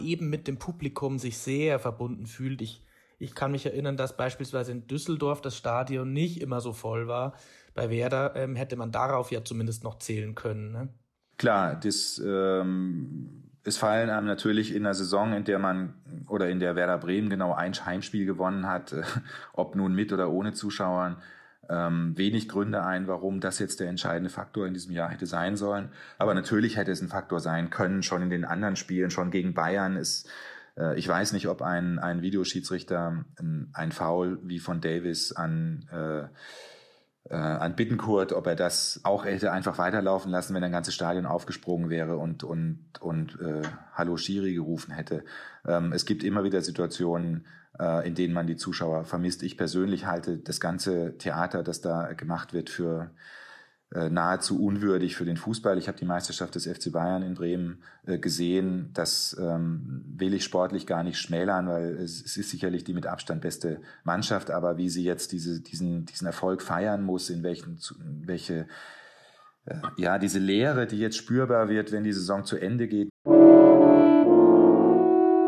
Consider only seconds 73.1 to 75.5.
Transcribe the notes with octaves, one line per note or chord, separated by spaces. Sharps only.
D2 C#3 F#3 D4 E4
D4 E4
A2 F3 A#3 C#4 D#4 F4
E4 F#4